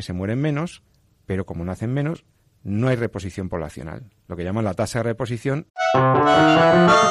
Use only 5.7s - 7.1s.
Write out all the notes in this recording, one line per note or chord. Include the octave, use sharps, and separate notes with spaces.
E5 F#5
C3
D3
E5 F#5
D#3
F5
E3 E5 F#5
F3
A3 D#5 F5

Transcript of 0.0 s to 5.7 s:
se mueren menos, pero como nacen menos, no hay reposición poblacional. Lo que llaman la tasa de reposición